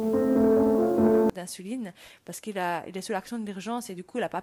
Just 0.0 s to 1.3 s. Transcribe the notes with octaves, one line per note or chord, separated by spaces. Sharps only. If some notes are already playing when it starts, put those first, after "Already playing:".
Already playing: A3
C4
A3
C#4
F4
A3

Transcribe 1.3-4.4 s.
d'insuline parce qu'il a, il est sous l'action de l'urgence et du coup, il n'a pas